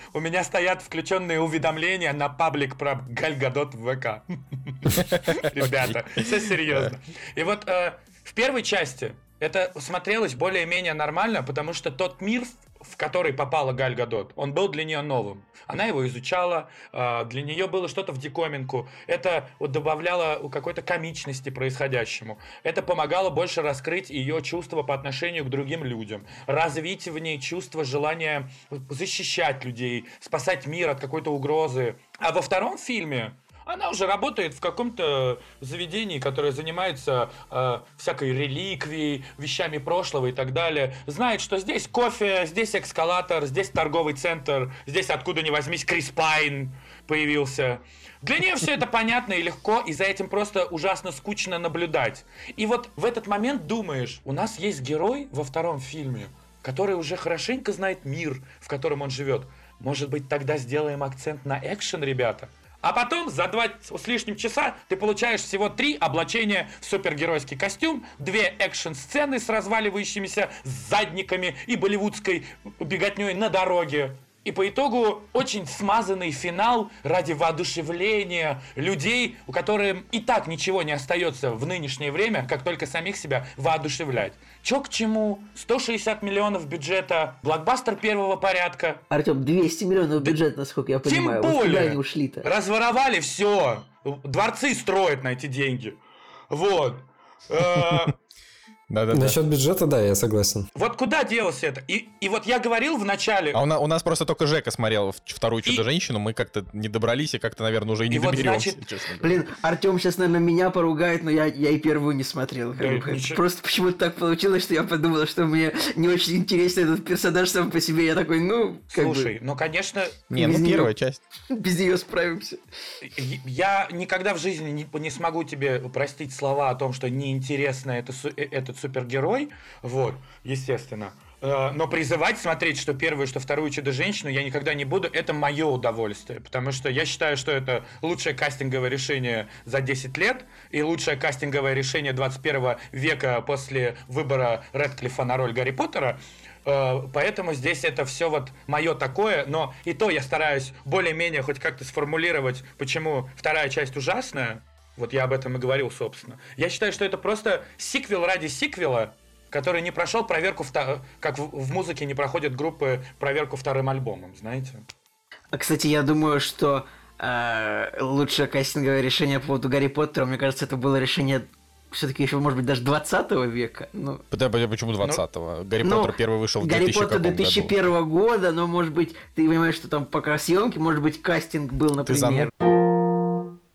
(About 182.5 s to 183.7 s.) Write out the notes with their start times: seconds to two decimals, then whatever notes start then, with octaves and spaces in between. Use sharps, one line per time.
182.60 F3 A#4 G5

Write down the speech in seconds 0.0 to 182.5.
у меня стоят включенные уведомления на паблик про Гальгадот в ВК. Ребята, все серьезно. И вот э, в первой части это смотрелось более-менее нормально, потому что тот мир, в который попала Галь Гадот, он был для нее новым. Она его изучала, а, для нее было что-то в диковинку. Это добавляло какой-то комичности происходящему. Это помогало больше раскрыть ее чувства по отношению к другим людям, развить в ней чувство желания защищать людей, спасать мир от какой-то угрозы. А во втором фильме она уже работает в каком-то заведении, которое занимается э, всякой реликвией, вещами прошлого и так далее. Знает, что здесь кофе, здесь эскалатор, здесь торговый центр, здесь откуда ни возьмись Крис Пайн появился. Для нее все это понятно и легко, и за этим просто ужасно скучно наблюдать. И вот в этот момент думаешь, у нас есть герой во втором фильме, который уже хорошенько знает мир, в котором он живет. Может быть, тогда сделаем акцент на экшен, ребята? А потом за два с лишним часа ты получаешь всего три облачения в супергеройский костюм, две экшн-сцены с разваливающимися задниками и болливудской беготней на дороге. И по итогу очень смазанный финал ради воодушевления людей, у которых и так ничего не остается в нынешнее время, как только самих себя воодушевлять. Чё к чему? 160 миллионов бюджета, блокбастер первого порядка. Артем, 200 миллионов бюджета, насколько я понимаю. Тем более, вот они ушли-то? Разворовали все. Дворцы строят на эти деньги. Вот. Э, да, да, Насчет да. бюджета, да, я согласен. Вот куда делось это? И, и вот я говорил в начале... А у, на, у нас просто только Жека смотрел вторую Чудо-женщину, мы как-то не добрались и как-то, наверное, уже и не и доберемся. Вот значит... Блин, Артем сейчас, наверное, меня поругает, но я, я и первую не смотрел. Да, ничего... Просто почему-то так получилось, что я подумал, что мне не очень интересен этот персонаж сам по себе. Я такой, ну, как Слушай, бы... ну, конечно... Не, ну, нее, первая часть. Без нее справимся. Я никогда в жизни не, не смогу тебе простить слова о том, что неинтересно это, э, этот супергерой, вот, естественно. Э, но призывать смотреть, что первую, что вторую Чудо-женщину я никогда не буду, это мое удовольствие. Потому что я считаю, что это лучшее кастинговое решение за 10 лет и лучшее кастинговое решение 21 века после выбора Редклифа на роль Гарри Поттера. Э, поэтому здесь это все вот мое такое, но и то я стараюсь более-менее хоть как-то сформулировать, почему вторая часть ужасная, вот я об этом и говорил, собственно. Я считаю, что это просто сиквел ради сиквела, который не прошел проверку, как в музыке не проходят группы проверку вторым альбомом, знаете? А, кстати, я думаю, что э, лучшее кастинговое решение по поводу Гарри Поттера, мне кажется, это было решение все-таки еще, может быть, даже 20 века. Ну, почему 20-го? Ну, Гарри ну, Поттер первый вышел в Гарри 2000 Поттер 2001 году? года, но, может быть, ты понимаешь, что там пока съемки, может быть, кастинг был, например,